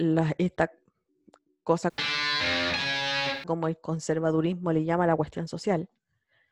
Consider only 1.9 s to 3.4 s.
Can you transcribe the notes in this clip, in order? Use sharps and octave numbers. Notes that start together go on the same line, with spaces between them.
D3
F2
C#3 G#5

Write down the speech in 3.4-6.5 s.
como el conservadurismo le llama la cuestión social,